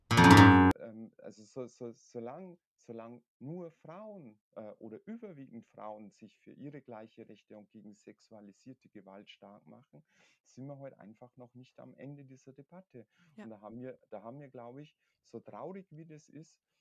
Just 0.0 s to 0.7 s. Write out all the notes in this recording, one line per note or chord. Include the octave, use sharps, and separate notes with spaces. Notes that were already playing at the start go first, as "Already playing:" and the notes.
A#2
F2
F#2
G#2
F#2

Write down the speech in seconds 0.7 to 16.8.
ähm, also so, so, solange solang nur Frauen äh, oder überwiegend Frauen sich für ihre gleiche Rechte und gegen sexualisierte Gewalt stark machen, sind wir heute einfach noch nicht am Ende dieser Debatte. Ja. Und da haben wir, da haben wir, glaube ich, so traurig wie das ist,